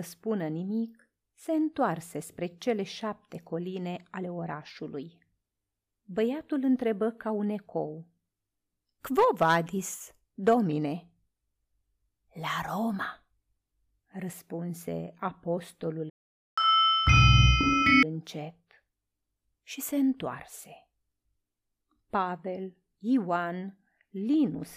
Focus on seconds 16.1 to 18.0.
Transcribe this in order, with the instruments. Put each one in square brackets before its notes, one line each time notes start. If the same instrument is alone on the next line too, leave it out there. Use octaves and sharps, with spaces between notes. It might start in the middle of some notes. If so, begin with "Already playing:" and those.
[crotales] E6
[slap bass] B1 G#2 D3 [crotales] E6 C7 D#7
[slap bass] C#4
[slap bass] C4 D4 [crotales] B6 C#7